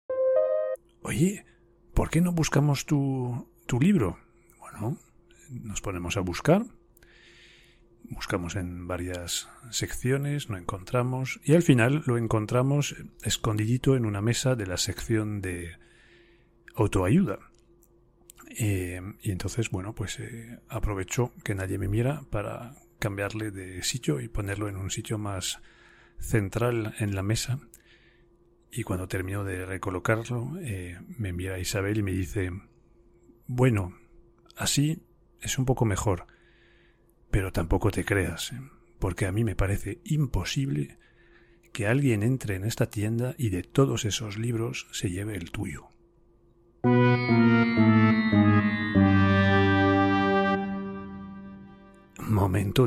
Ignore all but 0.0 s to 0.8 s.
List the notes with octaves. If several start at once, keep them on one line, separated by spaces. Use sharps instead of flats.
C5
D#5